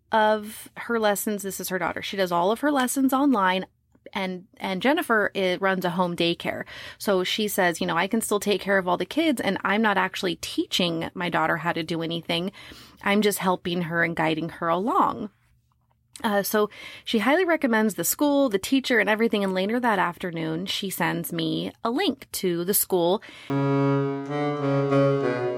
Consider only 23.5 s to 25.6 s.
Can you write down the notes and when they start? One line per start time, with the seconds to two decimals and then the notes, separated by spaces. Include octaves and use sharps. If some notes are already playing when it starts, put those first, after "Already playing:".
Already playing: C#3
24.28 D3
24.59 C#3
24.91 C#3
25.22 B2